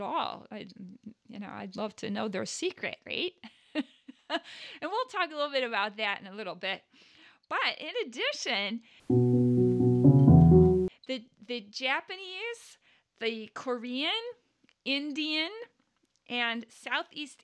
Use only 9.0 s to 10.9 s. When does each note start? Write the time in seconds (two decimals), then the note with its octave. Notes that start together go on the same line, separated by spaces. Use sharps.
9.10 B2
9.33 B3
9.57 F#3
9.80 B2
10.04 C#3
10.28 E2
10.51 F#3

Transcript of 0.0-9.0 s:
all. I, you know, I'd love to know their secret, right? and we'll talk a little bit about that in a little bit. But in addition,